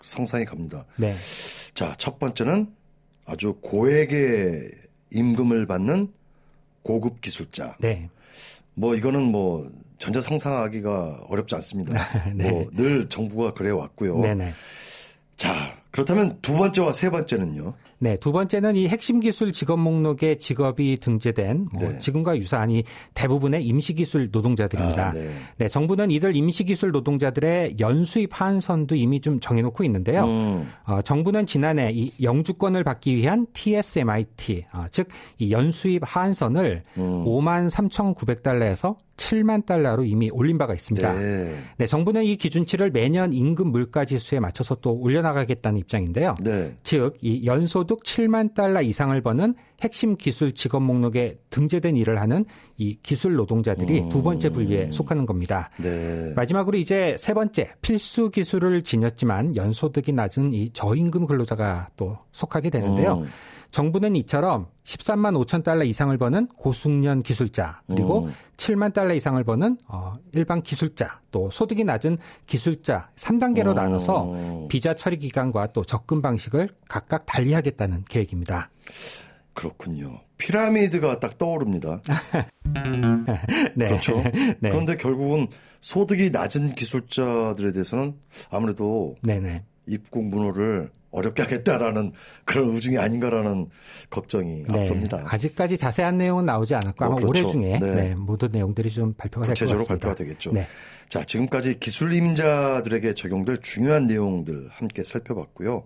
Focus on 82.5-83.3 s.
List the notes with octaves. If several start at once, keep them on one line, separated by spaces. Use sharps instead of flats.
D3
C#3
C3
B2
A#2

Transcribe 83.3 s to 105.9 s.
네. 그렇죠. 네. 그런데 결국은 소득이 낮은 기술자들에 대해서는 아무래도 네네. 입국 문호를 어렵게 하겠다라는 그런 의중이 아닌가라는 걱정이 네. 앞섭니다. 아직까지 자세한 내용은 나오지 않았고 아마 어, 그렇죠. 올해 중에 네. 네, 모든 내용들이 좀 발표가 될것 같습니다. 구체적으로 발표가 되겠죠. 네. 자, 지금까지 기술 이민자들에게 적용될 중요한 내용들 함께 살펴봤고요.